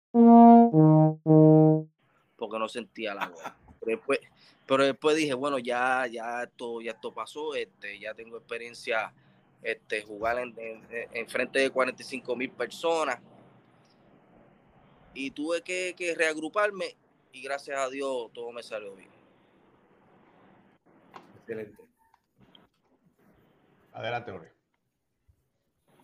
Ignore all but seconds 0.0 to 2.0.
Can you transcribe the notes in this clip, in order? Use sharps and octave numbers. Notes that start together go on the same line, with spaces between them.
A#3
D#3
D#3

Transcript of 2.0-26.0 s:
porque no sentía la bola. Pero después, pero después dije, bueno, ya, ya esto, ya esto pasó, este, ya tengo experiencia este, jugar en, en, frente de 45 mil personas. Y tuve que, que, reagruparme y gracias a Dios todo me salió bien. Excelente. Adelante, Jorge